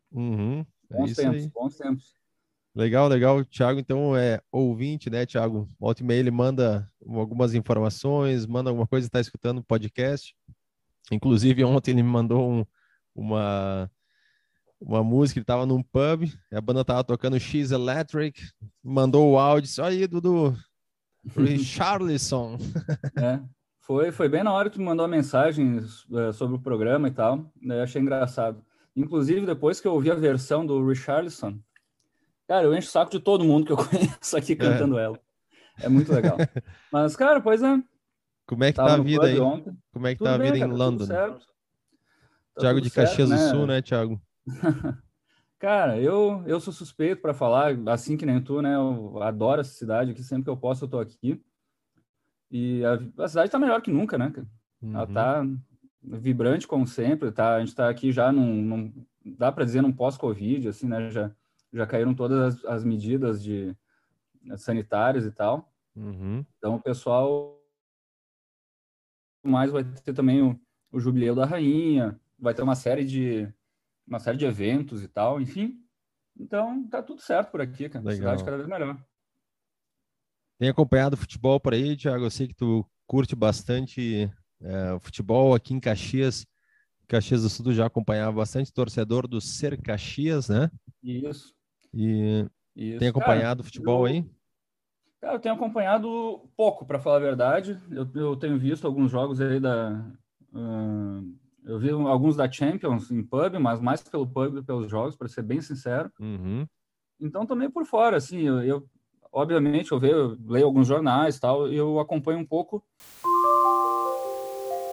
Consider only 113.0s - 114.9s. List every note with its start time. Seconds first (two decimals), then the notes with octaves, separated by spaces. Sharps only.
113.24 F4 C6
113.34 D6
113.44 D5 D6
113.54 C6
113.64 F4 G5
113.84 A#4
114.05 C5
114.25 G4
114.45 G4
114.65 C5
114.71 F5